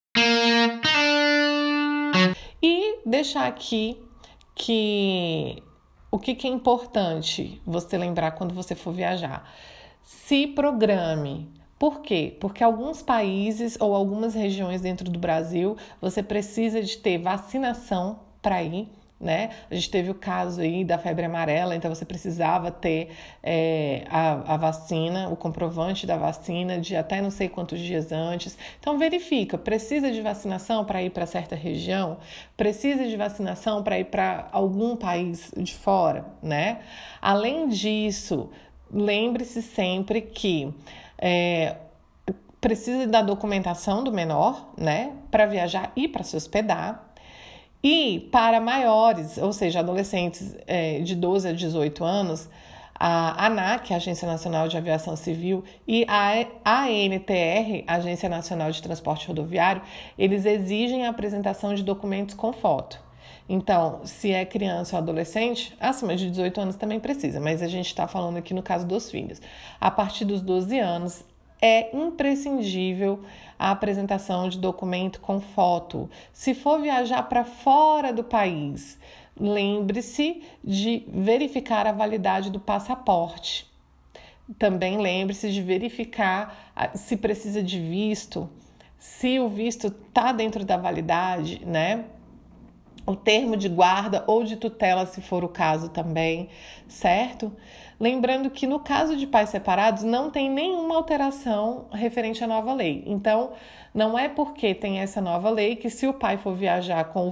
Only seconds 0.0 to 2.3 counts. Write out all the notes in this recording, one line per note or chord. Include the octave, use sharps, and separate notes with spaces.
A#3
D#4
D4
F#3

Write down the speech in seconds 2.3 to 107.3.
E deixar aqui que o que, que é importante você lembrar quando você for viajar? Se programe. Por quê? Porque alguns países ou algumas regiões dentro do Brasil você precisa de ter vacinação para ir né? A gente teve o caso aí da febre amarela, então você precisava ter é, a, a vacina, o comprovante da vacina de até não sei quantos dias antes. Então verifica, precisa de vacinação para ir para certa região? Precisa de vacinação para ir para algum país de fora, né? Além disso, lembre-se sempre que é, precisa da documentação do menor, né? Para viajar e para se hospedar. E para maiores, ou seja, adolescentes é, de 12 a 18 anos, A ANAC, Agência Nacional de Aviação Civil, e a ANTR, Agência Nacional de Transporte Rodoviário, eles exigem a apresentação de documentos com foto. Então, se é criança ou adolescente, acima de 18 anos também precisa, mas a gente está falando aqui no caso dos filhos. A partir dos 12 anos, é imprescindível a apresentação de documento com foto. Se for viajar para fora do país, lembre-se de verificar a validade do passaporte. Também lembre-se de verificar se precisa de visto, se o visto está dentro da validade, né? O termo de guarda ou de tutela, se for o caso também, certo? Lembrando que no caso de pais separados não tem nenhuma alteração referente à nova lei. Então, não é porque tem essa nova lei que se o pai for viajar com o